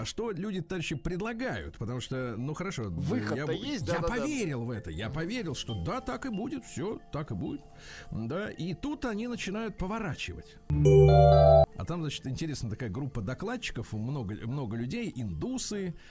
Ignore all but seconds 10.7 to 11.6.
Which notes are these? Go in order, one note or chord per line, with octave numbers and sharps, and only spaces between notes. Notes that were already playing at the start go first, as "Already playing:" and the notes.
Already playing: D2 D3
G4 B4
D5 F5
E5 G5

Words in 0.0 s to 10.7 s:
А что люди, товарищи, предлагают? Потому что, ну хорошо, Выход-то я, есть, я да-да-да. поверил в это. Я поверил, что да, так и будет, все, так и будет. Да, и тут они начинают поворачивать.